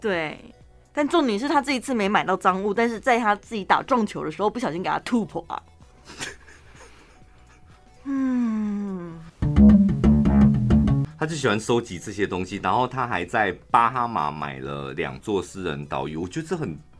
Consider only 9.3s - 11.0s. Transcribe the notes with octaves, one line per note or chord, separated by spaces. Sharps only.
D3
C#2
G3
C#3
D2
C#2
C#3
E1
D2
C#3